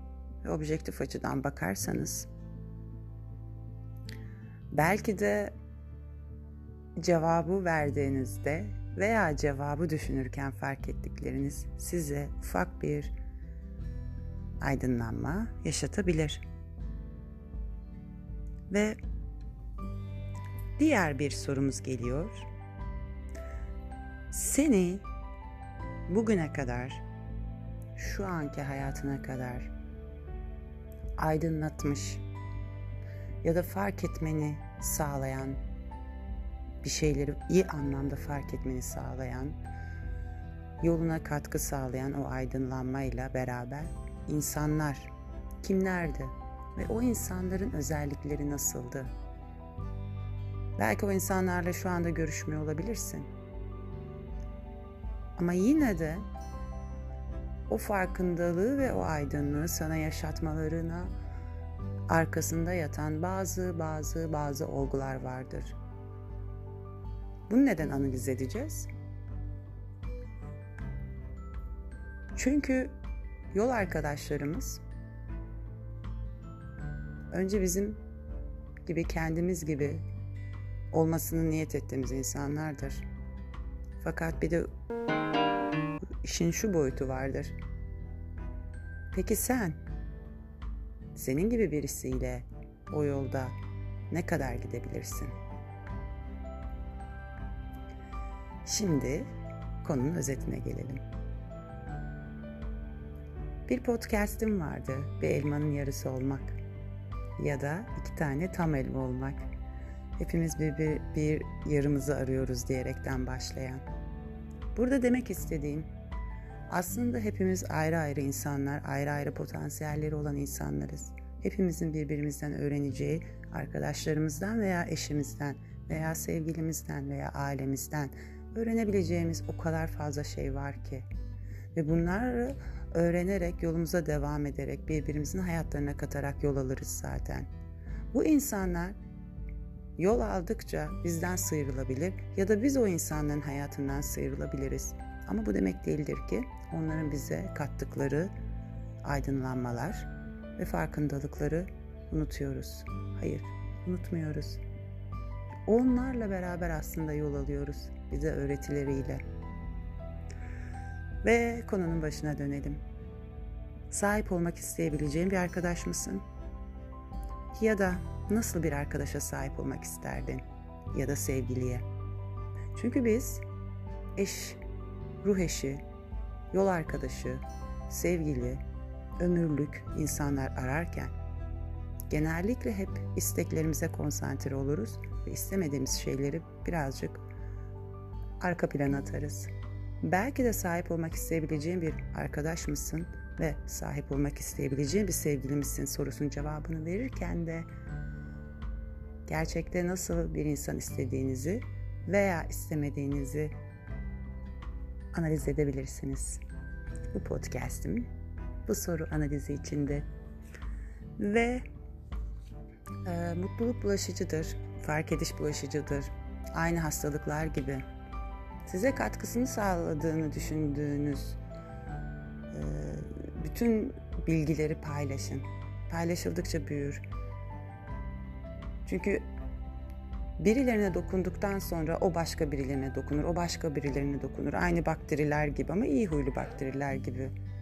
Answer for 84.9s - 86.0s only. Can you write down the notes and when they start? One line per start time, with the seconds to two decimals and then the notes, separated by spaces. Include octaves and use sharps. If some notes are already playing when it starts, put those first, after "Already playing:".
Already playing: A#3
85.08 D#3 G#3 C4
85.33 G3 A#3 D4
85.60 D4
85.72 D#3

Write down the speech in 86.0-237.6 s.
işin şu boyutu vardır. Peki sen senin gibi birisiyle o yolda ne kadar gidebilirsin? Şimdi konunun özetine gelelim. Bir podcast'im vardı. Bir elmanın yarısı olmak ya da iki tane tam elma olmak. Hepimiz bir, bir, bir yarımızı arıyoruz diyerekten başlayan. Burada demek istediğim aslında hepimiz ayrı ayrı insanlar, ayrı ayrı potansiyelleri olan insanlarız. Hepimizin birbirimizden öğreneceği, arkadaşlarımızdan veya eşimizden veya sevgilimizden veya ailemizden öğrenebileceğimiz o kadar fazla şey var ki. Ve bunları öğrenerek yolumuza devam ederek birbirimizin hayatlarına katarak yol alırız zaten. Bu insanlar yol aldıkça bizden sıyrılabilir ya da biz o insanların hayatından sıyrılabiliriz. Ama bu demek değildir ki onların bize kattıkları aydınlanmalar ve farkındalıkları unutuyoruz. Hayır, unutmuyoruz. Onlarla beraber aslında yol alıyoruz bize öğretileriyle. Ve konunun başına dönelim. Sahip olmak isteyebileceğin bir arkadaş mısın? Ya da nasıl bir arkadaşa sahip olmak isterdin? Ya da sevgiliye? Çünkü biz eş, ruh eşi, yol arkadaşı, sevgili ömürlük insanlar ararken genellikle hep isteklerimize konsantre oluruz ve istemediğimiz şeyleri birazcık arka plana atarız. Belki de sahip olmak isteyebileceğin bir arkadaş mısın ve sahip olmak isteyebileceğin bir sevgili misin sorusunun cevabını verirken de gerçekte nasıl bir insan istediğinizi veya istemediğinizi analiz edebilirsiniz. Bu podcast'im bu soru analizi içinde ve e, mutluluk bulaşıcıdır, fark ediş bulaşıcıdır. Aynı hastalıklar gibi size katkısını sağladığını düşündüğünüz e, bütün bilgileri paylaşın. Paylaşıldıkça büyür. Çünkü birilerine dokunduktan sonra o başka birilerine dokunur, o başka birilerine dokunur. Aynı bakteriler gibi ama iyi huylu bakteriler gibi.